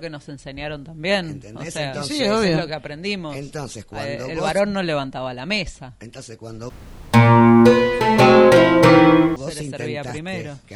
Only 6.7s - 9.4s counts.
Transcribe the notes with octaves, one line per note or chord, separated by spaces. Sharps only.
A#2
B3
A3
F#3 G#3 C4
F3 E4
D#3 E3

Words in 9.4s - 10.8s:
vos Se intentaste, primero. que